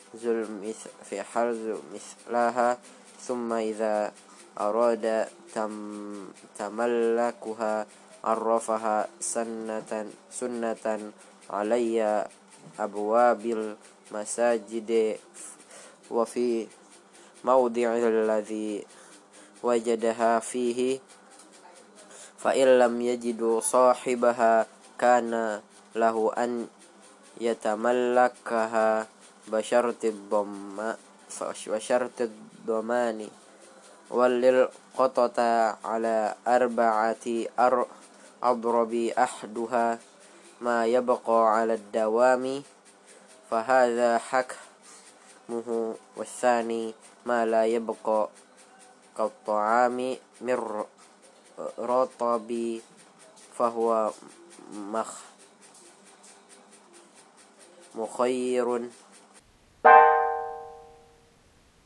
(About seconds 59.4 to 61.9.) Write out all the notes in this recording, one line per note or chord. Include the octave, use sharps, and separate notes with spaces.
A#4 D#5 F#5 G5 A5 C6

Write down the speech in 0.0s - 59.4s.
في حرز مثلها ثم إذا أراد تم تملكها عرفها سنة سنة علي أبواب المساجد. وفي موضع الذي وجدها فيه فإن لم يجدوا صاحبها كان له أن يتملكها. بشرط الضم بشرط الضمان. وللقطة على أربعة أضرب أحدها ما يبقى على الدوام. فهذا حكمه. والثاني ما لا يبقى كالطعام من رطب فهو مخ مخير